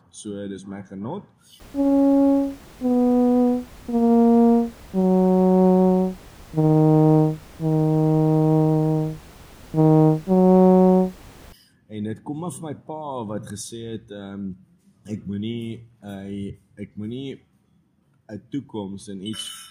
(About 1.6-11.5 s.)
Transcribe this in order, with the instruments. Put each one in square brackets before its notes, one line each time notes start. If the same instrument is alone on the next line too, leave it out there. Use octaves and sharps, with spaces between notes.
[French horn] C#4
B3
A#3
F#3
D#3
D#3
D#3
F#3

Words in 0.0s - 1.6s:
So dis my genot